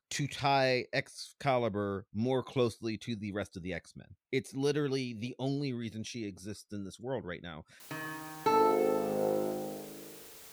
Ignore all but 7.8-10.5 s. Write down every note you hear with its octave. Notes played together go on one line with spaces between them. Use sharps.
D#3
G#1 A4